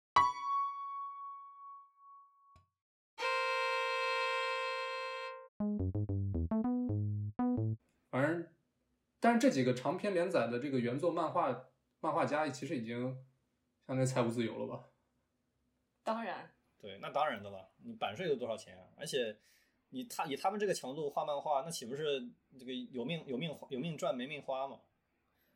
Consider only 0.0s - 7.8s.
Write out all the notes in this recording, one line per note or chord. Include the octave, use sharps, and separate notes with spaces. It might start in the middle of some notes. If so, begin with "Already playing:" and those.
B5 C#6
A#4 C5
G#3
F#2
G#2
G2
E2
A3
B3
G#2
B3
A2